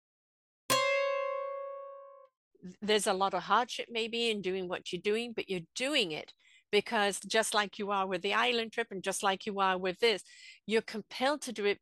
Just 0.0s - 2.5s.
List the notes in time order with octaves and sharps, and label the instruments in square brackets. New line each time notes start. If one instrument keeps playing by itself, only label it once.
[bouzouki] C5 C#5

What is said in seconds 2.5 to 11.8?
there's a lot of hardship maybe in doing what you're doing, but you're doing it because just like you are with the island trip and just like you are with this, you're compelled to do it.